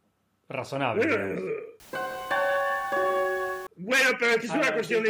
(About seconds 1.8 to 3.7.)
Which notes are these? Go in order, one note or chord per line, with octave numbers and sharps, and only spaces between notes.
C5 F#5
C#5 F#5 G5 A5
F#4 C#5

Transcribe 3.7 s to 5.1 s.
Bueno, pero es una cuestión de...